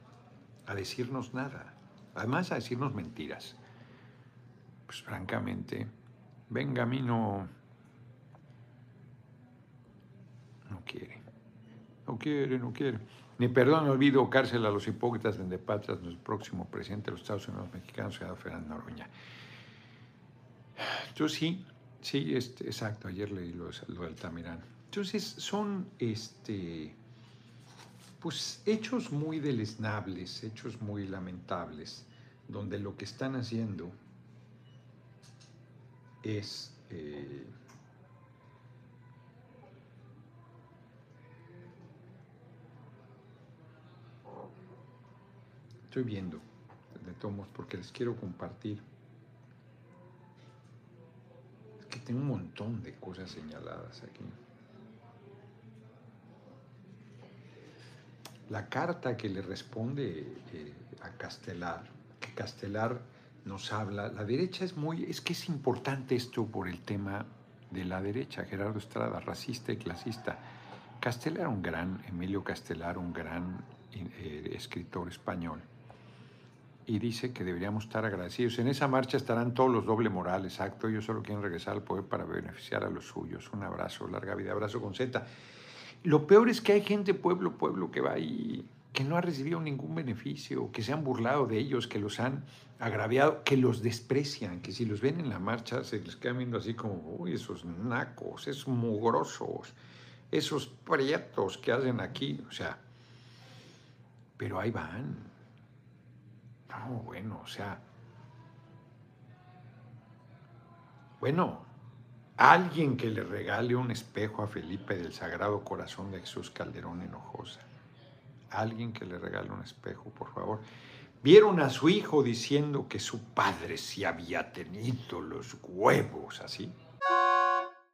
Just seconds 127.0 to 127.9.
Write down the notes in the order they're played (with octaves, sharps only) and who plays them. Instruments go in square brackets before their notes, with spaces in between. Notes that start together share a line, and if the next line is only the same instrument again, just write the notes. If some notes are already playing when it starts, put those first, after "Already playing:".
[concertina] C#5
F#5
F4